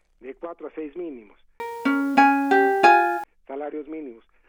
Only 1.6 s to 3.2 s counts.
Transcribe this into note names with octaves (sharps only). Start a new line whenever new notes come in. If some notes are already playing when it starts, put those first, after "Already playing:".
Already playing: A#4
C#4
C#4 G#5
G4
F4 G#5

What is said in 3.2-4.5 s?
salarios mínimos.